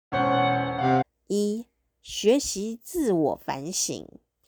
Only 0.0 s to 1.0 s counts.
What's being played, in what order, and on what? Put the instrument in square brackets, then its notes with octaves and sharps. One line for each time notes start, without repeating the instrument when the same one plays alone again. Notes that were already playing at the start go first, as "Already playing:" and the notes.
[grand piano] E1 C#4 C5 [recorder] F#5
[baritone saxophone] C3 [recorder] F5 [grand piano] F#5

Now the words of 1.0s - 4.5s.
一。学习自我反省，